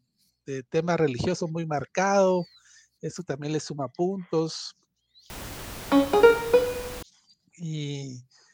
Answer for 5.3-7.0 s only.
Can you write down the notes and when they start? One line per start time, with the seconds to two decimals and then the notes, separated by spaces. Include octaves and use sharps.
5.92 C#4
6.13 G#4
6.23 A#4
6.53 B4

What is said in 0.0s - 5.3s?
de tema religioso muy marcado, eso también le suma puntos